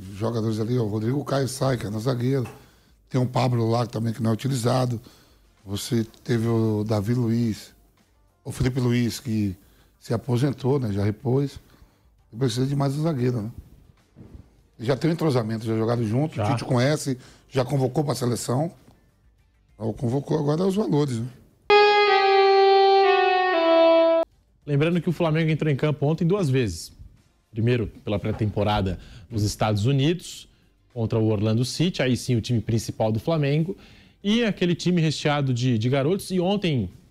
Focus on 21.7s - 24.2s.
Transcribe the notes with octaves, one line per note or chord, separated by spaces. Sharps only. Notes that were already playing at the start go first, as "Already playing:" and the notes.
Already playing: G#4
G4
F#4
E4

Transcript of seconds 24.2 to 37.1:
Lembrando que o Flamengo entrou em campo ontem duas vezes. Primeiro, pela pré-temporada nos Estados Unidos, contra o Orlando City, aí sim o time principal do Flamengo, e aquele time recheado de, de garotos. E ontem,